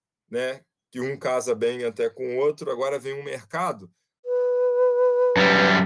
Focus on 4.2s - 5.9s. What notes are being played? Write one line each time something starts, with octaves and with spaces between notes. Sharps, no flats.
B4
F#2 G3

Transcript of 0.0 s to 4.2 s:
né? Que um casa bem até com o outro, agora vem um mercado